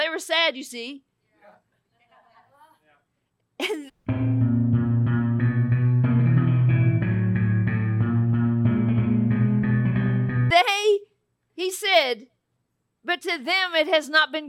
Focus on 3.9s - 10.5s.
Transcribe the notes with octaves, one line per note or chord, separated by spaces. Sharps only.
A#2 C4
A#2
A#2
A#2
B2
B2
B2 A#3
D#3
E3
B2
D#3
A2 E3
A2 F#3
A2
A2
A#2
A#2
A#2 G#3
A3
A#2 G#3
B2 G#3
B2
F#3
B2 G3
B2